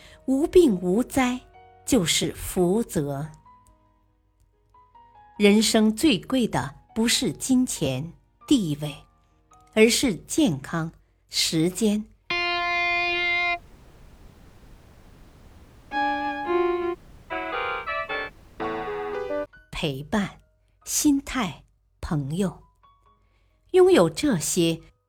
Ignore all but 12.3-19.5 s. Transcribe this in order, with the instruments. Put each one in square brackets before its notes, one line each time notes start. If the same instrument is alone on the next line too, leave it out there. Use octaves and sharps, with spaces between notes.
[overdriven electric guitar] F4
[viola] D4 G#5
F4 F#4
[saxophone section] F#3 E4
C4 F4 G4 G#4 A#4 B4
D5 E5
C3 D#3 G3 C#4 D4 A4
[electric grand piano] E2 F#5 C#6 [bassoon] A2
[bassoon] G#4
[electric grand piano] G4 B4
[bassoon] D4